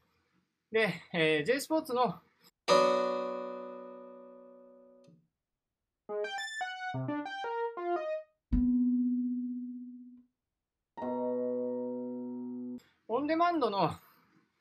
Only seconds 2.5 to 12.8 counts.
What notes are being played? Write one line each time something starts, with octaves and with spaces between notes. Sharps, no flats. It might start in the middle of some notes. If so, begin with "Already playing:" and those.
F#3 B3 D4 F#4
G#3
G5
A6
F#5
C3
D4
G5
A#4
F4
D#5
B3 C4
B2 A#5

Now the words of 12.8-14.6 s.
オンデマンドの